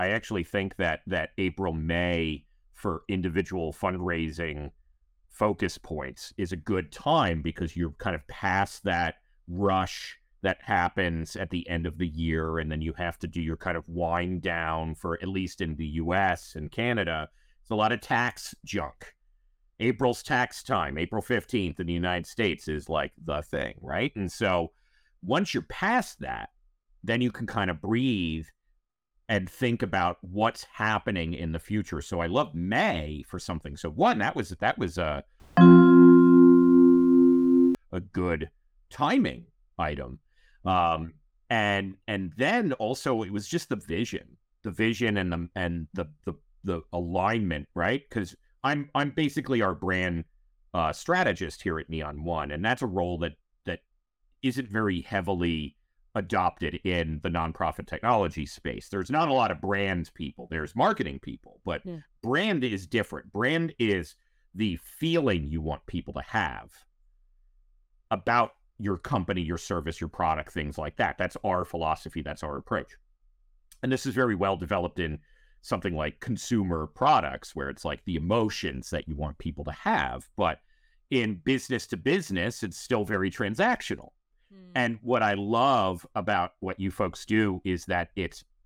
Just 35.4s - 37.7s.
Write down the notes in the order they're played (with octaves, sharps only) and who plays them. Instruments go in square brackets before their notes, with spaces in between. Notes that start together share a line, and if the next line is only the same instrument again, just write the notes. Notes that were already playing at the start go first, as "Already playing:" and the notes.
[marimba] F3 [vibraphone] C4 F4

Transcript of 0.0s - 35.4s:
I actually think that that April May for individual fundraising focus points is a good time because you're kind of past that rush that happens at the end of the year, and then you have to do your kind of wind down for at least in the U.S. and Canada. It's a lot of tax junk. April's tax time, April 15th in the United States is like the thing, right? And so once you're past that, then you can kind of breathe and think about what's happening in the future. So I love May for something. So one, that was that was a